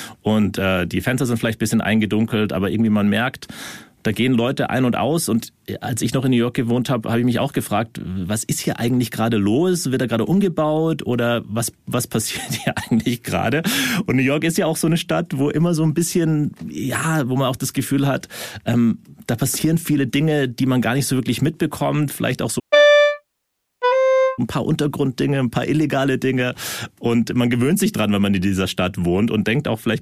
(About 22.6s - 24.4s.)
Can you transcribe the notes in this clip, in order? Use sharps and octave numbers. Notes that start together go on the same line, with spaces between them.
D5
B4
C5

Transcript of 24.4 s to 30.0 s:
ein paar Untergrunddinge, ein paar illegale Dinge und man gewöhnt sich dran, wenn man in dieser Stadt wohnt und denkt auch vielleicht